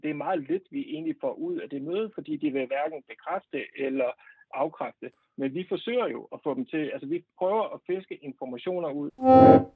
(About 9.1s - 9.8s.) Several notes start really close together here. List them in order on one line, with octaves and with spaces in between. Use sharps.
C4 F#2 A2 D#3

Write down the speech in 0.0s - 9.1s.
Det er meget lidt, vi egentlig får ud af det møde, fordi de vil hverken bekræfte eller afkræfte. Men vi forsøger jo at få dem til, altså vi prøver at fiske informationer ud